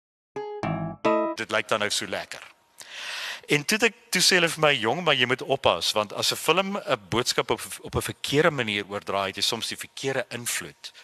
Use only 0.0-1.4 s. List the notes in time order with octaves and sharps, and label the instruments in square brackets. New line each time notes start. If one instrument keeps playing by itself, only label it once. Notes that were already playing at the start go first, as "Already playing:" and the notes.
[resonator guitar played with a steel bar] G#4
[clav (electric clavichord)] G#1 [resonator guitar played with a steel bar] E3
[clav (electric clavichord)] A3 [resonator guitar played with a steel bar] E4 D#5